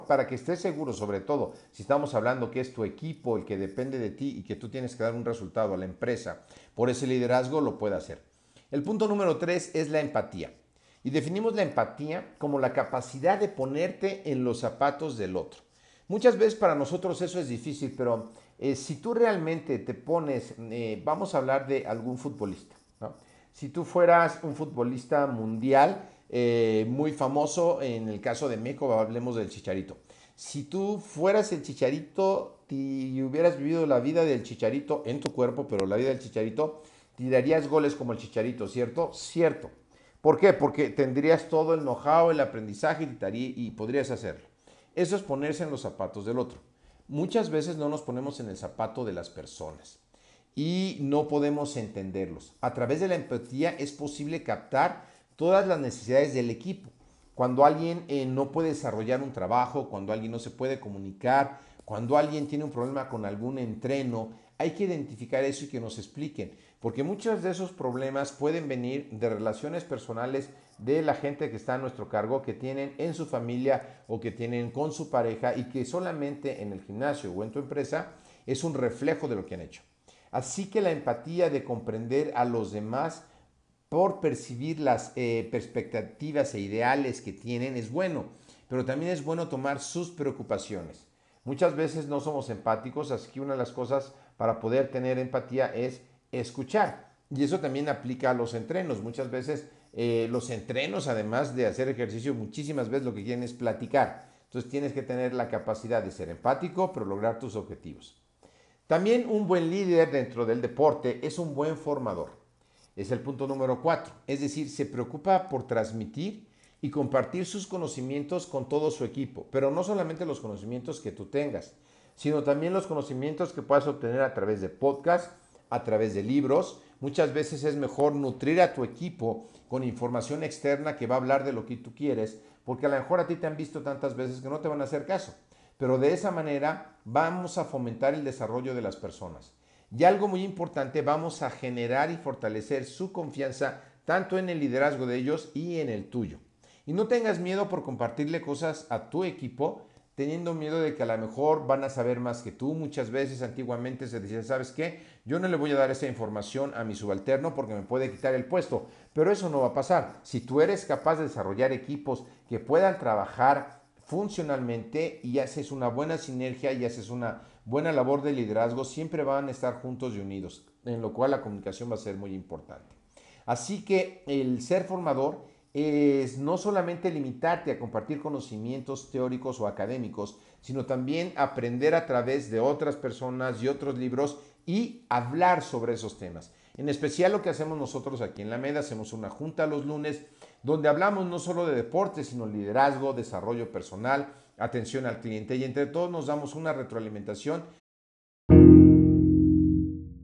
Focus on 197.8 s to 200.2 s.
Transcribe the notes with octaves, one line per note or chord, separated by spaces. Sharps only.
C2 F2 D#3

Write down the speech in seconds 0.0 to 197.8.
Para que estés seguro, sobre todo, si estamos hablando que es tu equipo el que depende de ti y que tú tienes que dar un resultado a la empresa, por ese liderazgo lo puede hacer. El punto número tres es la empatía. Y definimos la empatía como la capacidad de ponerte en los zapatos del otro. Muchas veces para nosotros eso es difícil, pero eh, si tú realmente te pones, eh, vamos a hablar de algún futbolista, ¿no? Si tú fueras un futbolista mundial eh, muy famoso, en el caso de México hablemos del Chicharito. Si tú fueras el Chicharito y hubieras vivido la vida del Chicharito en tu cuerpo, pero la vida del Chicharito, tirarías goles como el Chicharito, ¿cierto? Cierto. ¿Por qué? Porque tendrías todo el know-how, el aprendizaje y, y podrías hacerlo. Eso es ponerse en los zapatos del otro. Muchas veces no nos ponemos en el zapato de las personas y no podemos entenderlos. A través de la empatía es posible captar todas las necesidades del equipo. Cuando alguien eh, no puede desarrollar un trabajo, cuando alguien no se puede comunicar, cuando alguien tiene un problema con algún entreno, hay que identificar eso y que nos expliquen, porque muchos de esos problemas pueden venir de relaciones personales de la gente que está a nuestro cargo, que tienen en su familia o que tienen con su pareja y que solamente en el gimnasio o en tu empresa es un reflejo de lo que han hecho. Así que la empatía de comprender a los demás por percibir las eh, perspectivas e ideales que tienen es bueno, pero también es bueno tomar sus preocupaciones. Muchas veces no somos empáticos, así que una de las cosas para poder tener empatía es escuchar. Y eso también aplica a los entrenos. Muchas veces eh, los entrenos, además de hacer ejercicio, muchísimas veces lo que quieren es platicar. Entonces tienes que tener la capacidad de ser empático, pero lograr tus objetivos. También un buen líder dentro del deporte es un buen formador. Es el punto número cuatro. Es decir, se preocupa por transmitir y compartir sus conocimientos con todo su equipo. Pero no solamente los conocimientos que tú tengas, sino también los conocimientos que puedas obtener a través de podcasts, a través de libros. Muchas veces es mejor nutrir a tu equipo con información externa que va a hablar de lo que tú quieres, porque a lo mejor a ti te han visto tantas veces que no te van a hacer caso pero de esa manera vamos a fomentar el desarrollo de las personas. Y algo muy importante, vamos a generar y fortalecer su confianza tanto en el liderazgo de ellos y en el tuyo. Y no tengas miedo por compartirle cosas a tu equipo, teniendo miedo de que a lo mejor van a saber más que tú. Muchas veces antiguamente se decía, ¿sabes qué? Yo no le voy a dar esa información a mi subalterno porque me puede quitar el puesto. Pero eso no va a pasar. Si tú eres capaz de desarrollar equipos que puedan trabajar funcionalmente y haces una buena sinergia y haces una buena labor de liderazgo, siempre van a estar juntos y unidos, en lo cual la comunicación va a ser muy importante. Así que el ser formador es no solamente limitarte a compartir conocimientos teóricos o académicos, sino también aprender a través de otras personas y otros libros y hablar sobre esos temas. En especial lo que hacemos nosotros aquí en la MEDA, hacemos una junta los lunes donde hablamos no solo de deporte, sino liderazgo, desarrollo personal, atención al cliente y entre todos nos damos una retroalimentación